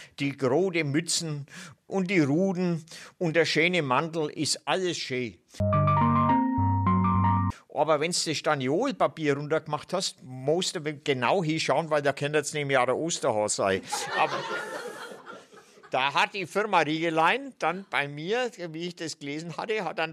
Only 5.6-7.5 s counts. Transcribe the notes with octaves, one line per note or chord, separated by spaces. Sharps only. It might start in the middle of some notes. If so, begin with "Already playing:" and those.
Already playing: G2 G3 D#5
D3 D6
D6
A#5
A#3 C6
C6
C4 A#5
G2
F#3 C6
D6
G2
A#5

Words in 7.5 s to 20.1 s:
Aber wenn du das Staniolpapier runtergemacht hast, musst du genau hinschauen, weil da könnte jetzt nämlich auch der Osterhase sein. Aber da hat die Firma Riegelein dann bei mir, wie ich das gelesen hatte, hat dann